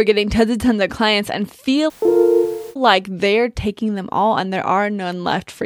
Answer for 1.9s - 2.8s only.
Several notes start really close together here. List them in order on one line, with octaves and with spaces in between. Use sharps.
A4 F4 A#4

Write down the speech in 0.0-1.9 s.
getting tons and tons of clients and feel